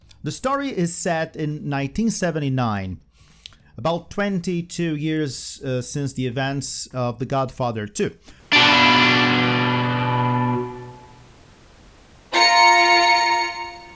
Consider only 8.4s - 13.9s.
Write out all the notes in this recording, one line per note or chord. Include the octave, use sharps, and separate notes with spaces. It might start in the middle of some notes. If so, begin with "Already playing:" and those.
B2 D4
F4 A#5 C#7